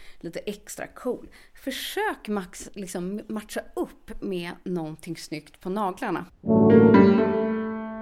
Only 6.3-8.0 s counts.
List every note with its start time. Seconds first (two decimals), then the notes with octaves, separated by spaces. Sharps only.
6.45 A1 G2 D3 F#3 A3
6.70 A#3
6.94 G3
7.18 A3